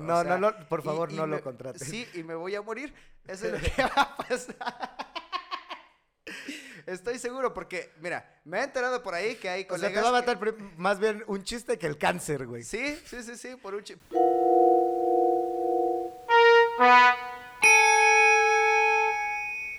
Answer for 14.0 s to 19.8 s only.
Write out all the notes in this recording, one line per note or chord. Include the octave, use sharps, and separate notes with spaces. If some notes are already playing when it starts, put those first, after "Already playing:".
E4 F4 A#4 B4 F5 F#5
A#4
B3
A4 G#5 C#7 D#7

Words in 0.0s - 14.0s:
No, no, no, por favor, no lo me- contraten. Sí, y me voy a morir. Eso es lo que va a pasar. Estoy seguro porque, mira, me he enterado por ahí que hay O colegas... sea, te va a matar más bien un chiste que el cáncer, güey. Sí, sí, sí, sí, por un chiste.